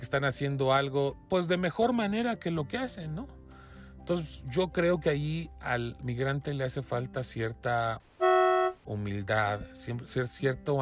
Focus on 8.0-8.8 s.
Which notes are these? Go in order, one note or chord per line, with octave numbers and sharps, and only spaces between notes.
F#4 E5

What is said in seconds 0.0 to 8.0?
están haciendo algo pues de mejor manera que lo que hacen, ¿no? Entonces yo creo que ahí al migrante le hace falta cierta